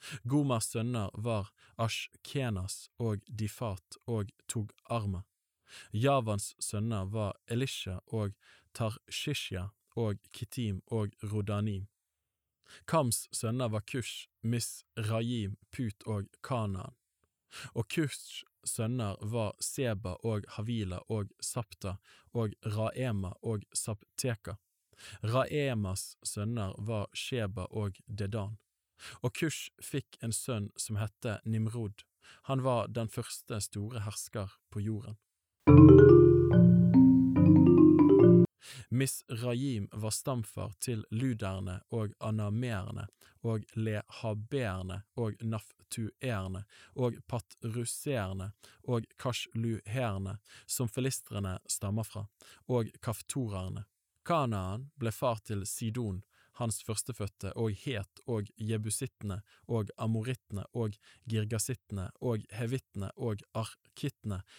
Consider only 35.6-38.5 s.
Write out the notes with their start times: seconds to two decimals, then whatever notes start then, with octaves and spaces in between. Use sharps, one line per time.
35.67 F2 C3 D#3 D4
35.78 D#4
35.89 G4
35.98 G#4
36.09 F4
36.51 A#2 F3
36.94 C4
37.36 G2 D3 F3 D4
37.46 D#4
37.56 C4
37.67 F4
37.78 D#4
37.99 D4
38.09 G4
38.19 A#2 F3 F4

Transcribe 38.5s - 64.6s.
Misrajim var stamfar til luderne og anameerne og lehabeerne og naftuerne og patruseerne og kashluherne, som filistrene stammer fra, og kaftorerne. Kanaan ble far til Sidon, hans førstefødte, og Het og jebusittene og amorittene og girgasittene og hevittene og arkittene